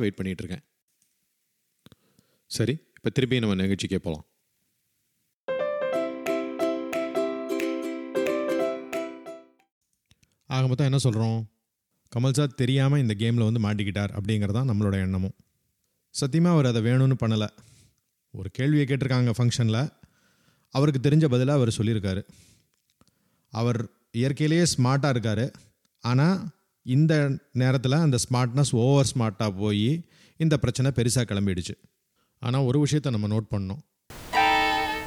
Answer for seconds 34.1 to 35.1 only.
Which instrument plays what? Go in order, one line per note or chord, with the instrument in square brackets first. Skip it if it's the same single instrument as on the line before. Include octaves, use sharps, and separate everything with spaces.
[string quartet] D#4 A4 [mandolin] G5 A#5 B5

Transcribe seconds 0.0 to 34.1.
வெயிட் பண்ணிகிட்ருக்கேன் சரி இப்போ திருப்பி நம்ம நிகழ்ச்சிக்கே போகலாம் ஆக மொத்தம் என்ன சொல்கிறோம் கமல் சார் தெரியாமல் இந்த கேமில் வந்து மாட்டிக்கிட்டார் அப்படிங்கிறதான் நம்மளோட எண்ணமும். சத்தியமாக அவர் அதை வேணும்னு பண்ணலை. ஒரு கேள்வியை கேட்டிருக்காங்க ஃபங்க்ஷனில். அவருக்கு தெரிஞ்ச பதிலாக அவர் சொல்லியிருக்காரு. அவர் இயற்கையிலேயே ஸ்மார்ட்டாக இருக்கார். ஆனால் இந்த நேரத்தில் அந்த ஸ்மார்ட்னஸ் ஓவர் ஸ்மார்ட்டாக போய் இந்த பிரச்சனை பெருசாக கிளம்பிடுச்சு. ஆனால் ஒரு விஷயத்தை நம்ம நோட் பண்ணோம்.